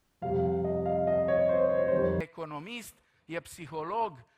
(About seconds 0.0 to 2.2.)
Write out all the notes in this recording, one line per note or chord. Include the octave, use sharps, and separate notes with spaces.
F2 C3 G3 F5
D#5
F5
D#5
C#5
C5
C5
C#5
C5
F2 D#3 G3 C#5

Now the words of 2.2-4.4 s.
economist, e psiholog,